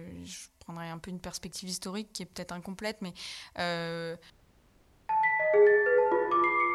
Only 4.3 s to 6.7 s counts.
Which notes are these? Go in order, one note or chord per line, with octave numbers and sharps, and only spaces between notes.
A5
B6
D#5
G#4
A6
B4
A5
F4
D6
C7
C#7